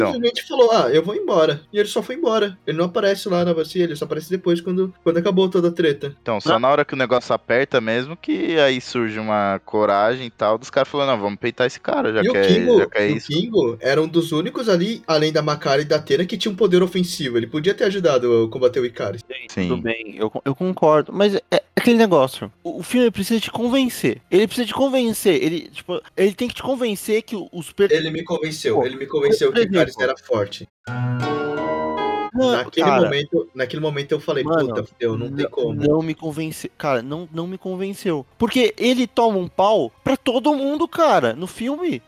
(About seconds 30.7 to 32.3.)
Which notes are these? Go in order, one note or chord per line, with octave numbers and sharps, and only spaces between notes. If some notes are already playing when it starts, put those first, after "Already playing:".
B2 F6
D3 D#3 F#4
D#2 D#4 B5
D2 G#4 G5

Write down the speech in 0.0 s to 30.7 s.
simplesmente falou, ah, eu vou embora. E ele só foi embora. Ele não aparece lá na bacia, ele só aparece depois, quando, quando acabou toda a treta. Então, só na hora que o negócio aperta mesmo, que aí surge uma coragem e tal, dos caras falando, não, vamos peitar esse cara, já e que, o é, Kingo, já que é o isso. Kingo era um dos únicos ali, além da Macari e da Atena, que tinha um poder ofensivo. Ele podia ter ajudado a combater o Icaris. Sim. Tudo bem, eu, eu concordo. Mas é, é aquele negócio. O, o filme precisa te convencer. Ele precisa te convencer. Ele, tipo, ele tem que te convencer que os per... Ele me convenceu, Pô, ele me convenceu que o exemplo, era forte.